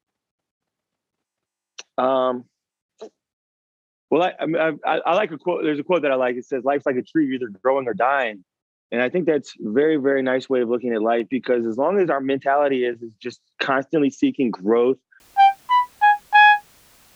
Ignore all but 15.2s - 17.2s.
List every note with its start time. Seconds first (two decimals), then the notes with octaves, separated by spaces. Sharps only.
15.38 G5
15.70 B5
16.02 G#5
16.33 G#5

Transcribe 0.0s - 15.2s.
um, well, I, I, I, like a quote. There's a quote that I like. It says, "Life's like a tree, you're either growing or dying," and I think that's very, very nice way of looking at life. Because as long as our mentality is is just constantly seeking growth